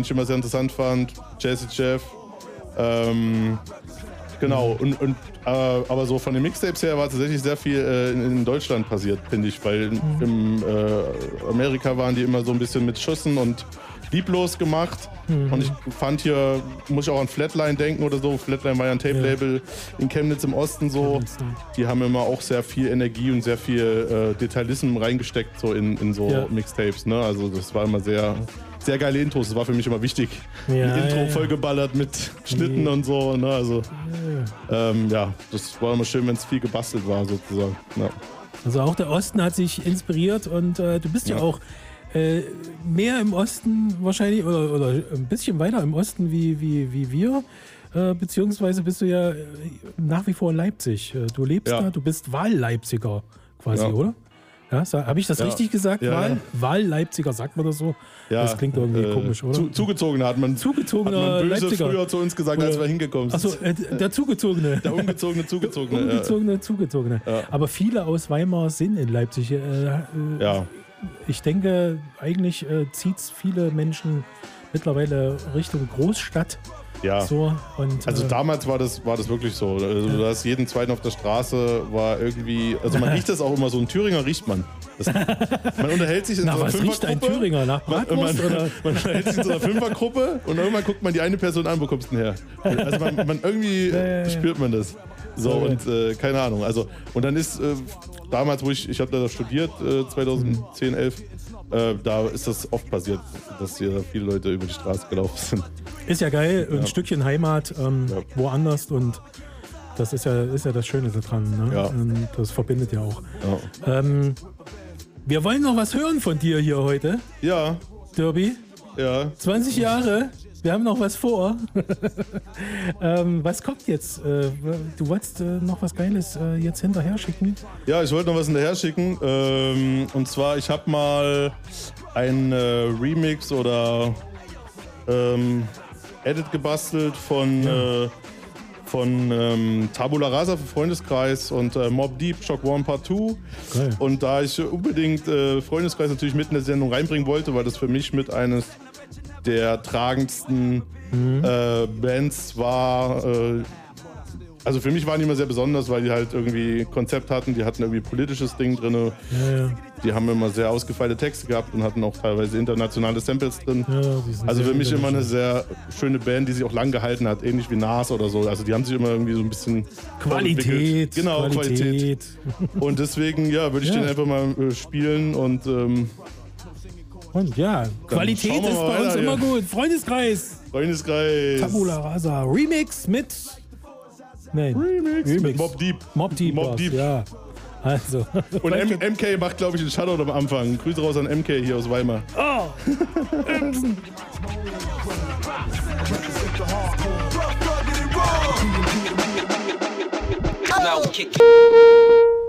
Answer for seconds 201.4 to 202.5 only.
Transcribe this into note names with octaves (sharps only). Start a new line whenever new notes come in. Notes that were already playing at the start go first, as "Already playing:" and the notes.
Already playing: A#4
A#4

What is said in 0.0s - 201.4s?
ich immer sehr interessant fand, Jazzy Jeff. Ähm, genau, und, und äh, aber so von den Mixtapes her war tatsächlich sehr viel äh, in, in Deutschland passiert, finde ich, weil in, im äh, Amerika waren die immer so ein bisschen mit Schüssen und lieblos gemacht. Mhm. Und ich fand hier, muss ich auch an Flatline denken oder so. Flatline war ja ein Tape-Label in Chemnitz im Osten so. Die haben immer auch sehr viel Energie und sehr viel äh, Detailismus reingesteckt so in, in so Ja. Mixtapes. Ne? Also das war immer sehr, sehr geile Intros. Das war für mich immer wichtig. Ja, ein Intro ja, ja. vollgeballert mit Schnitten und so. Ne? Also ähm, ja, das war immer schön, wenn es viel gebastelt war sozusagen. Ja. Also auch der Osten hat sich inspiriert und äh, du bist ja, Ja. auch äh, mehr im Osten wahrscheinlich oder, oder ein bisschen weiter im Osten wie, wie, wie wir. Äh, beziehungsweise bist du ja äh, nach wie vor in Leipzig. Äh, Du lebst Ja. da, du bist Wahlleipziger quasi, Ja. oder? Ja, Habe ich das Ja. richtig gesagt? Ja, Wahl, ja. Wahlleipziger, sagt man das so? Ja, das klingt irgendwie äh, komisch, oder? Zu, zugezogener hat man, Zugezogener hat man böse Leipziger. früher zu uns gesagt, als wir hingekommen sind. Achso, äh, der Zugezogene. Der ungezogene Zugezogene. ja. Ungezogene, zugezogene. Aber viele aus Weimar sind in Leipzig. Äh, äh, Ja. Ich denke, eigentlich äh, zieht es viele Menschen mittlerweile Richtung Großstadt. Ja. So, und, Also äh, damals war das, war das wirklich so. Also du hast jeden zweiten auf der Straße war irgendwie, also man riecht das auch immer so, ein Thüringer riecht man. Das, man unterhält sich in Nach so einer was riecht ein Fünfergruppe. Thüringer? Nach Man, Bratwurst, man, oder? man unterhält sich in so einer Fünfergruppe und irgendwann guckt man die eine Person an, wo kommst du denn her? Also man, man irgendwie ja, ja. spürt man das. So Ja, ja. und äh, keine Ahnung. Also und dann ist äh, damals, wo ich, ich habe da studiert, äh, 2010, 11, äh, da ist das oft passiert, dass hier viele Leute über die Straße gelaufen sind. ist ja geil, ein Ja. Stückchen Heimat ähm, woanders und das ist ja, ist ja das Schöne daran. Ne? Ja. Und das verbindet ja auch. Ja. Ähm, wir wollen noch was hören von dir hier heute. Ja. Derby. Ja. 20 Jahre. Wir haben noch was vor. ähm, was kommt jetzt? Äh, du wolltest äh, noch was Geiles äh, jetzt hinterher schicken? Ja, ich wollte noch was hinterher schicken. Ähm, und zwar, ich habe mal ein äh, Remix oder ähm, Edit gebastelt von, äh, von ähm, Tabula Rasa für Freundeskreis und äh, Mob Deep Shock One Part 2. Geil. Und da ich unbedingt Freundeskreis natürlich mit in der Sendung reinbringen wollte, weil das für mich mit eines der tragendsten äh, Bands war. Äh, also für mich waren die immer sehr besonders, weil die halt irgendwie Konzept hatten, die hatten irgendwie politisches Ding drin. Ja, ja. Die haben immer sehr ausgefeilte Texte gehabt und hatten auch teilweise internationale Samples drin. Ja, also für mich immer eine sehr schöne Band, die sich auch lang gehalten hat, ähnlich wie Nas oder so. Also die haben sich immer irgendwie so ein bisschen Qualität. Genau, Qualität. Qualität. Und deswegen, ja, würde ich den einfach mal äh, spielen und ähm, Und ja, Qualität ist bei uns weiter immer gut. Freundeskreis. Freundeskreis. Tabula Rasa. Remix mit. Nein. Remix, mit Mob Deep. Mob Deep. Mob Deep. Ja. Also. Und M MK macht, glaube ich, einen Shoutout am Anfang. Grüße raus an MK hier aus Weimar. Oh! Now we kick